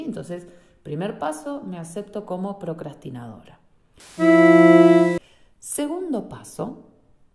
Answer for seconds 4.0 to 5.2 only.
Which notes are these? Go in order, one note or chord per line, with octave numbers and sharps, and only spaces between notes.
F3 E4